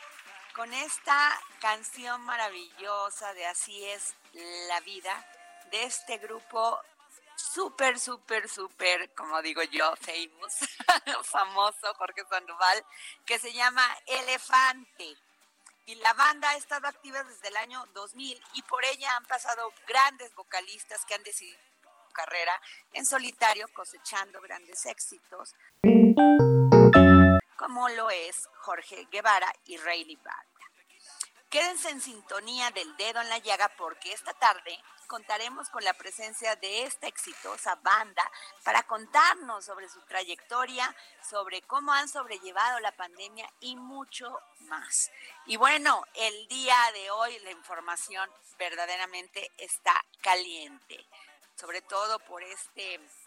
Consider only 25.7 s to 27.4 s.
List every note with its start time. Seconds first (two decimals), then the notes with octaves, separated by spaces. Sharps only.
25.84 G3 A3 A#3
26.17 D4 G5
26.39 C3 A#4
26.72 B2 F#3 A3 G#4 A#4
26.93 F2 F#3 C#4 E5 E6 A6